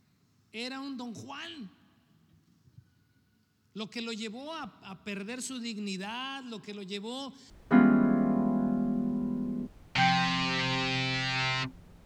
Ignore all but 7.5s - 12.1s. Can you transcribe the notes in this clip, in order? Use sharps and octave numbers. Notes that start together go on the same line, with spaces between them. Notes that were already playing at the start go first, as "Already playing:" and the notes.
E3 G3 G#3 B3 C#4 F4
C3 F3 G5 G6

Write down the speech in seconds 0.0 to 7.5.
Era un don Juan. Lo que lo llevó a, perder su dignidad, lo que lo llevó